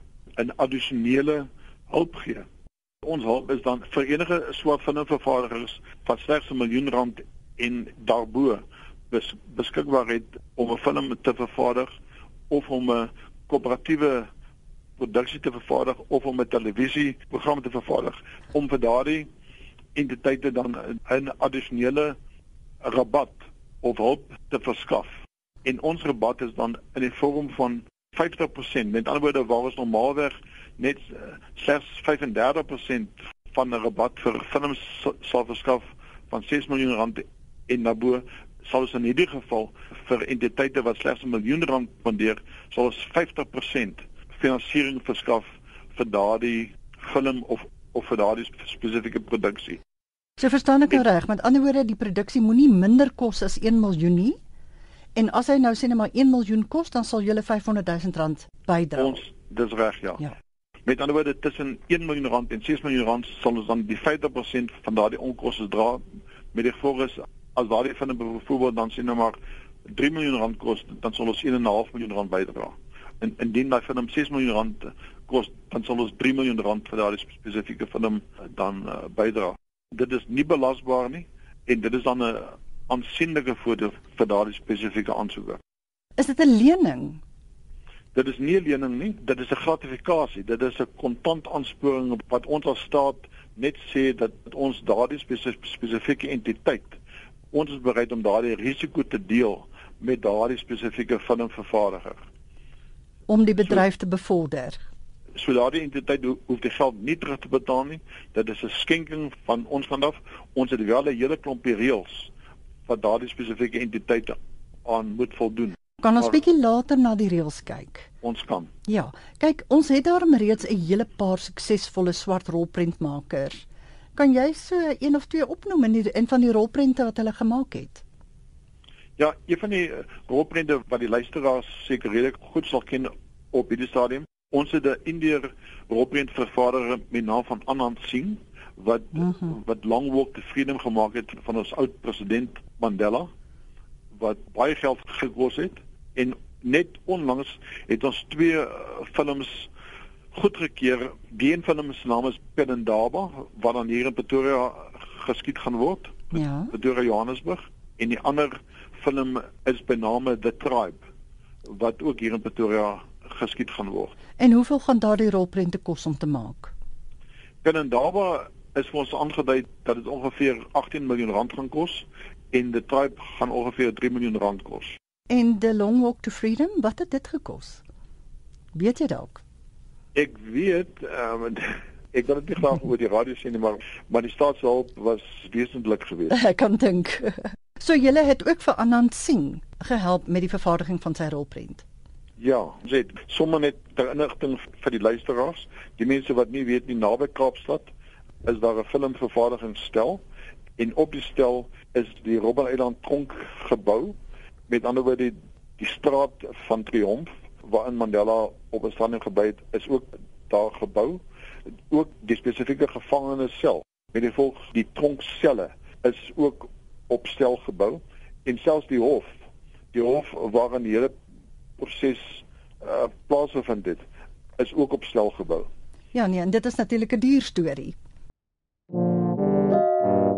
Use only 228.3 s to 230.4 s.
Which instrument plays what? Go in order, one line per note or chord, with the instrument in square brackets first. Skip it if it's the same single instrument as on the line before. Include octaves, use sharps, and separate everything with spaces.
[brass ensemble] A#2 D3 F3
E2 D3 G3
[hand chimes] F#4 D#5 F5
[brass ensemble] G2 A#2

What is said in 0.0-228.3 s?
in addisionele hulp gee. Ons hulp is dan vir enige swart filmvervaardigers van slegs 'n miljoen rand en daarbo bes, beskikbaar het om 'n film te vervaardig of om 'n koöperatiewe produksie te vervaardig of om 'n televisieprogram te vervaardig om vir daardie entiteite dan 'n addisionele rabat of hulp te verskaf. En ons rabat is dan in die vorm van 50%. Met ander woorde, waar ons normaalweg net uh, slegs 35% van 'n rabat vir films sal verskaf van 6 miljoen rand en nabo sal ons in hierdie geval vir entiteite wat slegs 'n miljoen rand spandeer, sal ons 50% finansiering verskaf vir daardie film of of vir daardie spesifieke produksie. So verstaan ek nou reg, met ander woorde die produksie moenie minder kos as 1 miljoen nie. En as hy nou sê net maar 1 miljoen kos, dan sal jy 500 000 rand bydra. Ons dis reg, ja. ja. Met ander woorde tussen 1 miljoen rand en 6 miljoen rand sal ons dan die 50% van daardie onkoste dra. Met die is as daardie van 'n byvoorbeeld dan sien nou maar 3 miljoen rand kos, dan sal ons 1.5 miljoen rand bydra. En indien daai film 6 miljoen rand kos, dan sal ons 3 miljoen rand vir daardie spesifieke film dan uh, bydra dit is nie belasbaar nie en dit is dan 'n aansienlike voordeel vir daardie spesifieke aansoeker. Is dit 'n lening? Dit is nie 'n lening nie, dit is 'n gratifikasie. Dit is 'n kontant aansporing wat ons as staat net sê dat ons daardie spesifieke entiteit ons is bereid om daardie risiko te deel met daardie spesifieke filmvervaardiger. om die bedryf so, te bevorder. So daardie entiteit hoef die geld nie terug te betaal nie. Dit is 'n skenking van ons vanaf. Ons het wel 'n hele klompie reëls wat daardie spesifieke entiteite aan moet voldoen. Kan ons bietjie later na die reëls kyk? Ons kan. Ja, kyk, ons het daarom reeds 'n hele paar suksesvolle swart rolprentmakers. Kan jy so een of twee opnoem in die in van die rolprente wat hulle gemaak het? Ja, een van die eh, rolprente wat die luisteraars seker redelik goed sal ken op hierdie stadium. Ons het 'n Indiër rolprent vervaardiger met naam van Anand Singh wat mm -hmm. wat Long Walk to Freedom gemaak het van ons oud president Mandela wat baie geld gekos het en net onlangs het ons twee uh, films goedgekeur. Die een van hulle se naam is Penendaba wat dan hier in Pretoria geskied gaan word. Ja. Pretoria Johannesburg en die ander film is bename The Tribe wat ook hier in Pretoria geskied gaan word. En hoeveel gaan daardie rolprente kos om te maak? Penendaba is vir ons aangedui dat dit ongeveer 18 miljoen rand gaan kos en The Tribe gaan ongeveer 3 miljoen rand kos. En The Long Walk to Freedom, wat het dit gekos? Weet jy dalk? Ek weet, um, ek kan dit nie graag oor die radio sê nie, maar maar die staatshulp was wesentlik geweest. Ek kan dink. So julle het ook vir Anand Singh gehelp met die vervaardiging van sy rolprent. Ja, sê sommer net ter inligting vir die luisteraars, die mense wat nie weet nie naby Kaapstad is daar 'n filmvervaardigingsstel en op die stel is die Robben Island tronk gebou. Met ander woorde die, die straat van Triomf waarin Mandela op 'n stranding gebou het, is ook daar gebou. Ook die spesifieke gevangenes self met die volk die tronkselle is ook op stel gebou. En selfs die hof, die hof waarin die hele proses uh, plaasvind dit is ook op stel gebou. Ja nee, en dit is natuurlik 'n duur storie.